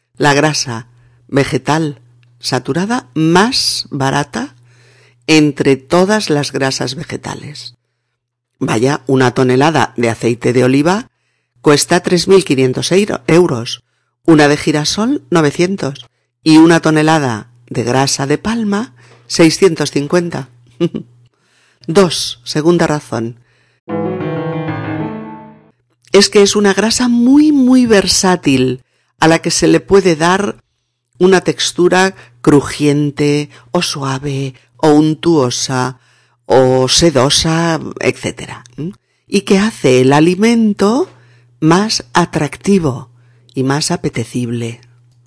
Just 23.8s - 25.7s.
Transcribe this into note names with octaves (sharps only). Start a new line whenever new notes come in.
G#2 E3
F#3
D#3 E3
D#3
D#3
A1
E2 D#3
A3